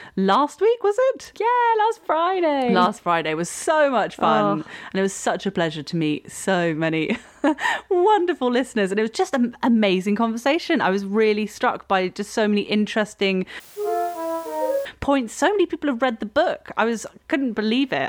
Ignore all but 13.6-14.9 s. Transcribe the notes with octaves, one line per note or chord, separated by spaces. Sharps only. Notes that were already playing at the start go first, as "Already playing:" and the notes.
G#4
F4 A4
E4
D#4 A#4
C5
C#5